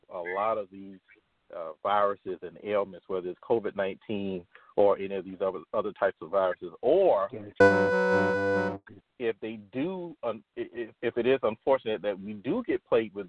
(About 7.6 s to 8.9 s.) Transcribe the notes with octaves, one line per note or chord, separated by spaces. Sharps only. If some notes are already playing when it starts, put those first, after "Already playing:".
Already playing: G2 B4
F#3
F#3
G2
G2
F#3